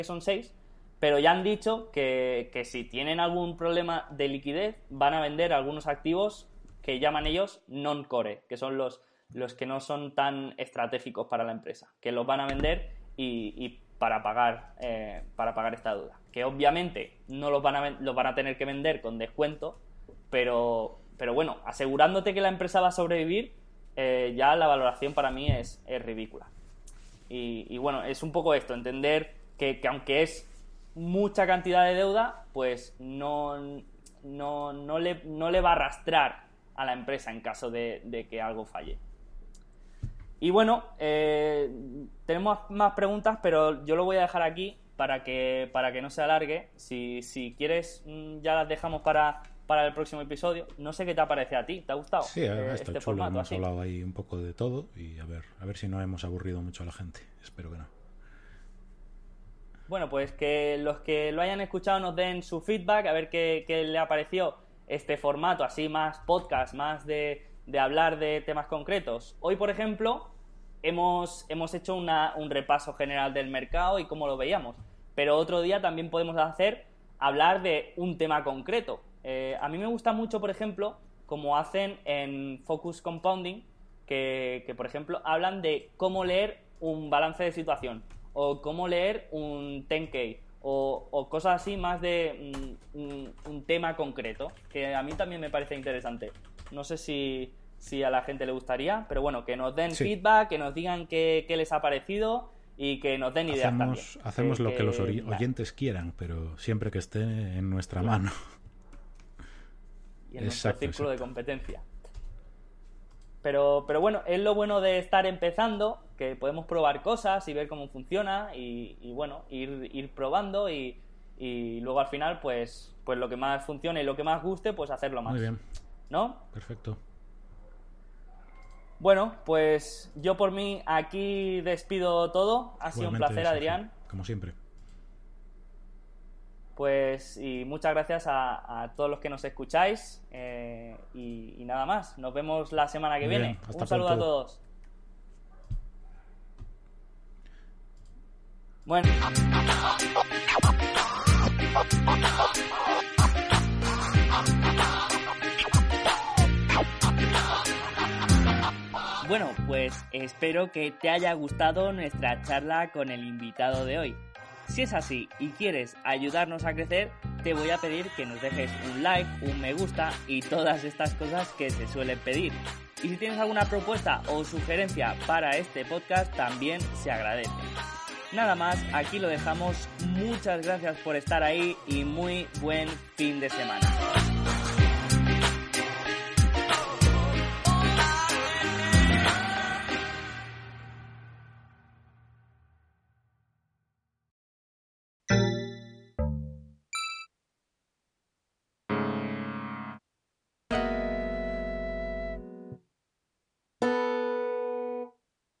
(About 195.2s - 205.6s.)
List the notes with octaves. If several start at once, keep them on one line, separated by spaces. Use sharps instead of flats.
A#1 A#2 G3 A6 B6
D2
E6 D7
G#2 C#3 A3
F#1 F#3 G#3 A#3 B3 D#5 E5 F#5
B3 A4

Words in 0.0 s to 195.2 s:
que son 6. Pero ya han dicho que, que si tienen algún problema de liquidez, van a vender algunos activos que llaman ellos non-core, que son los los que no son tan estratégicos para la empresa, que los van a vender y, para pagar eh, para pagar esta deuda. Que obviamente no los van a los van a tener que vender con descuento, pero, pero bueno, asegurándote que la empresa va a sobrevivir, eh, ya la valoración para mí es, ridícula. Y, bueno, es un poco esto, entender que, aunque es mucha cantidad de deuda, pues no, no, no, le, no le va a arrastrar a la empresa en caso de que algo falle. Y bueno, eh, tenemos más preguntas, pero yo lo voy a dejar aquí para que, para que no se alargue. Si, si quieres, mm, ya las dejamos para, para el próximo episodio. No sé qué te parece a ti, ¿te ha gustado? Sí, eh, este chulo. Hemos hablado ahí un poco de todo y a ver, a ver si no hemos aburrido mucho a la gente. Espero que no. Bueno, pues que los que lo hayan escuchado nos den su feedback, a ver qué, qué le ha parecido este formato, así más podcast, más de, de hablar de temas concretos. Hoy, por ejemplo, hemos, hemos hecho un repaso general del mercado y cómo lo veíamos. Pero otro día también podemos hacer hablar de un tema concreto. Eh, a mí me gusta mucho, por ejemplo, como hacen en Focus Compounding, que, por ejemplo hablan de cómo leer un balance de situación o cómo leer un 10K o, cosas así más de mm, un, tema concreto, que a mí también me parece interesante. No sé si, a la gente le gustaría, pero bueno, que nos den feedback, que nos digan qué, les ha parecido y que nos den ideas hacemos, Hacemos lo que, los oyentes quieran, pero siempre que esté en nuestra mano. Y en nuestro círculo de competencia. Pero, pero bueno, es lo bueno de estar empezando, que podemos probar cosas y ver cómo funciona y, bueno, ir, ir probando y, y, luego al final, pues, pues lo que más funcione y lo que más guste, pues hacerlo más. Muy bien. ¿No? Perfecto. Bueno, pues yo por mí aquí despido todo. Ha sido un placer, Adrián. Como siempre. Pues y muchas gracias a, todos los que nos escucháis eh, y, nada más. Nos vemos la semana que viene. Un saludo a todos. Bueno. Bueno, pues espero que te haya gustado nuestra charla con el invitado de hoy. Si es así y quieres ayudarnos a crecer, te voy a pedir que nos dejes un like, un me gusta y todas estas cosas que se suelen pedir. Y si tienes alguna propuesta o sugerencia para este podcast, también se agradece. Nada más, aquí lo dejamos. Muchas gracias por estar ahí y muy buen fin de semana.